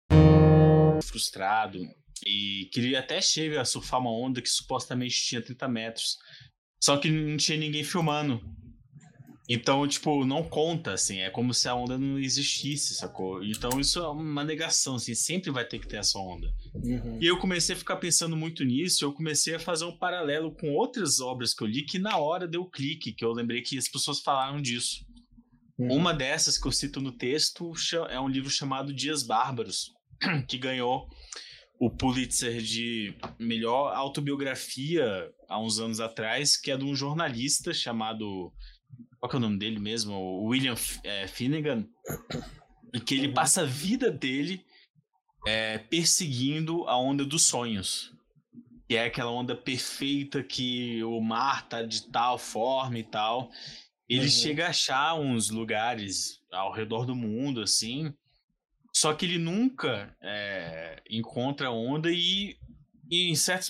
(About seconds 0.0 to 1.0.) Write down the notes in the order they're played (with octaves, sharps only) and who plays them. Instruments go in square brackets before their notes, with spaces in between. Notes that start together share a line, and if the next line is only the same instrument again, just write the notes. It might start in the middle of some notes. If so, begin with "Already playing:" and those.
[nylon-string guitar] F2 D#3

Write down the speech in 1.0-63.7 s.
frustrado e que ele até chega a surfar uma onda que supostamente tinha 30 metros. Só que não tinha ninguém filmando. Então, tipo, não conta, assim, é como se a onda não existisse, sacou? Então isso é uma negação, assim, sempre vai ter que ter essa onda. Uhum. E eu comecei a ficar pensando muito nisso, eu comecei a fazer um paralelo com outras obras que eu li, que na hora deu clique, que eu lembrei que as pessoas falaram disso. Uhum. Uma dessas que eu cito no texto é um livro chamado Dias Bárbaros, que ganhou o Pulitzer de melhor autobiografia há uns anos atrás, que é de um jornalista chamado qual é o nome dele mesmo? O William é, Finnegan. E que ele passa a vida dele é, perseguindo a onda dos sonhos. Que é aquela onda perfeita que o mar tá de tal forma e tal. Ele uhum. chega a achar uns lugares ao redor do mundo, assim. Só que ele nunca é, encontra a onda e e em certos